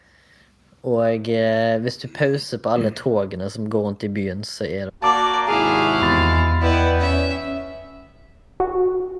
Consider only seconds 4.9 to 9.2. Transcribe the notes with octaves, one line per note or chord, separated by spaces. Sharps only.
A#3 F#4 D5 A5 D6
G#1 C3 E4 F#4 G#4 F5
E2 G#3 B5 A6
B3 E4 B4 D5 D#5 G5
C#4 E5
F#4